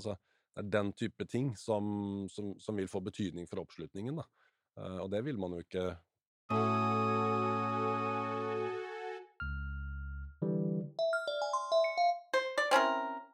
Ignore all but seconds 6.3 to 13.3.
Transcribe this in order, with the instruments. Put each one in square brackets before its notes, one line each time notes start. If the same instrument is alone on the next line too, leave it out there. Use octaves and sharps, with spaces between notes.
[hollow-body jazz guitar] A2 [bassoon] C#4 [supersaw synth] F#4 A4 G#5 [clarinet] D#6
[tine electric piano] C#2 F6
D3 E3 G3
[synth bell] E5
F6
D5
G#5
C6
E5
C#7
F5
[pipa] C5
D5
C4 C#4 E4 A#4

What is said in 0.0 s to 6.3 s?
Altså, det er den type ting som, som, som vil få betydning for oppslutningen. Da. Uh, og det vil man jo ikke